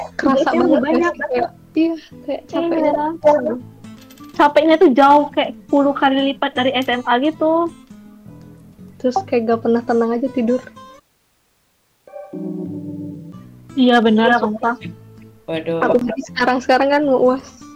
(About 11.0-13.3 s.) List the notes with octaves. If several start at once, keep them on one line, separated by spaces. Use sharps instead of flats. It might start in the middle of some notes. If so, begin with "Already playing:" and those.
C#5 D5 G5
F3 G3 C#4 D#4 F#4
G#2 D3 E3 F#3 D4
E3